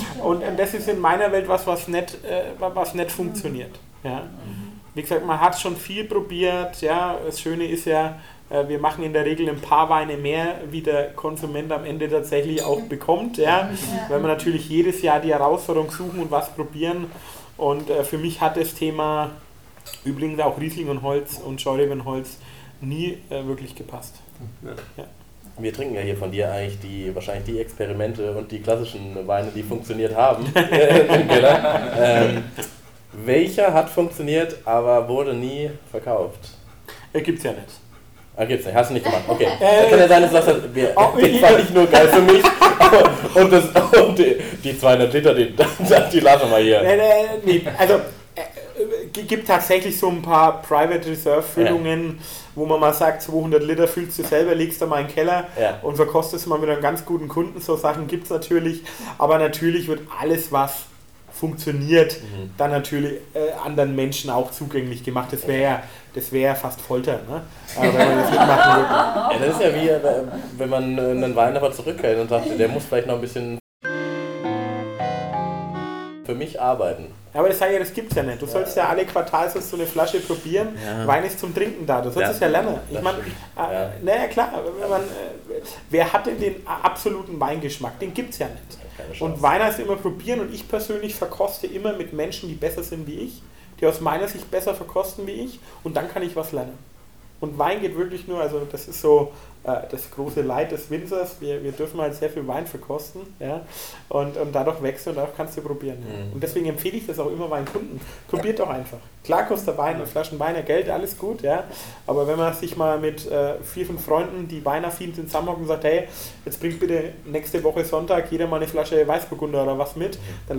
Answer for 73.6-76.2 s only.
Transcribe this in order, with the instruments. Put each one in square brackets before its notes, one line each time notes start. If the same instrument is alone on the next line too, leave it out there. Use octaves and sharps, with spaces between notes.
[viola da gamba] D#3 D4 F4 [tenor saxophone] C5 [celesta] G6
[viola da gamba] A2 [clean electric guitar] B3 F#5 [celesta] E4
[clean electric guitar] F2 D3 D#5 [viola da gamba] B4 [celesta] F#5
[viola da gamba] F3 G4 [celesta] G#5
[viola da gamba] D#4 [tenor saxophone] F#4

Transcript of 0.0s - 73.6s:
Und, das ist in meiner Welt was, was nicht, äh, was nicht funktioniert. Ja? Wie gesagt, man hat schon viel probiert. Ja? Das Schöne ist ja, äh, wir machen in der Regel ein paar Weine mehr, wie der Konsument am Ende tatsächlich auch bekommt. Ja? Weil wir natürlich jedes Jahr die Herausforderung suchen und was probieren. Und äh, für mich hat das Thema übrigens auch Riesling und Holz und Scheureben-Holz nie äh, wirklich gepasst. Wir trinken ja hier von dir eigentlich die wahrscheinlich die Experimente und die klassischen Weine, die funktioniert haben Keller. Ähm, welcher hat funktioniert, aber wurde nie verkauft? Äh, gibt's ja nicht. Ah, gibt's nicht. Hast du nicht gemacht. Okay. Äh, Dann kann ja sein, dass sagst, wir, Oh, den ja. fand ich nur geil für mich. und, das, und die, die 200 Liter, die, die lassen wir hier. Nee, nee, nee. Also äh, äh, gibt tatsächlich so ein paar Private Reserve Füllungen, wo man mal sagt, 200 Liter füllst du selber, legst du mal in den Keller Ja. und verkostest mal mit einem ganz guten Kunden. So Sachen gibt es natürlich, aber natürlich wird alles, was funktioniert, Mhm. dann natürlich äh, anderen Menschen auch zugänglich gemacht. Das wäre ja, das wäre ja fast Folter, ne? äh, wenn man das mitmachen würde. Ja, das ist ja wie, äh, wenn man äh, einen Wein aber zurückhält und sagt, der muss vielleicht noch ein bisschen